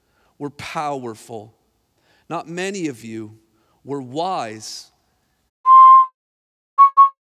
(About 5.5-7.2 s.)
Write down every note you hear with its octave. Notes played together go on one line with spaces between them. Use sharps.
C6
C#6
C#6